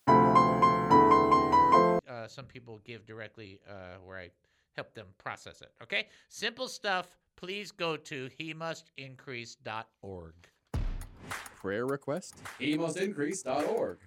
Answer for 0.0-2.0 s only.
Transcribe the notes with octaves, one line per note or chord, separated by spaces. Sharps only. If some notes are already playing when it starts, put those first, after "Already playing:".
D2 C3 F3 A3 B5
C6
C6
E2 D3 A3 B5
C6
C6
B5
F3 A3 C6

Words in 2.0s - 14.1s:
Uh, some people give directly uh, where I help them process it. Okay. Simple stuff. Please go to he must increase.org. Prayer request? HeMustIncrease.org.